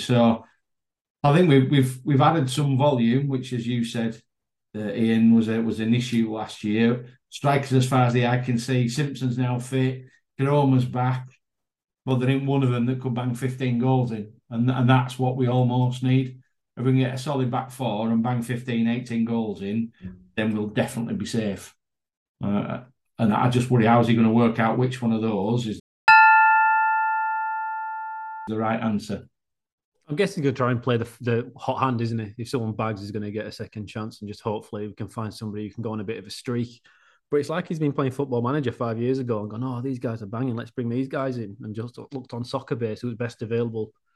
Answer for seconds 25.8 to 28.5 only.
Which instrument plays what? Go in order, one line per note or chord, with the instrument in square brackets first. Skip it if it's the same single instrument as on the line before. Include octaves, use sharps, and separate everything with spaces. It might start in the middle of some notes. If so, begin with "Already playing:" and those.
[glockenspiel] A5 F6 A6 E7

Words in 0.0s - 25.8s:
So I think we've we've we've added some volume, which, as you said, uh, Ian was a, was an issue last year. Strikers, as far as the eye can see, Simpson's now fit. Koroma's back, but there ain't one of them that could bang 15 goals in, and and that's what we almost need. If we can get a solid back four and bang 15, 18 goals in, then we'll definitely be safe. Uh, and I just worry how's he going to work out which one of those is